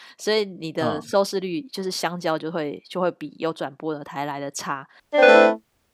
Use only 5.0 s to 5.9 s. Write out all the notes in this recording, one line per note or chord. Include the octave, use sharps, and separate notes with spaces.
A3 C4 D4 E4 B4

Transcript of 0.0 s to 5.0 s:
所以你的收视率就是相较就会就会比有转播的台来的差。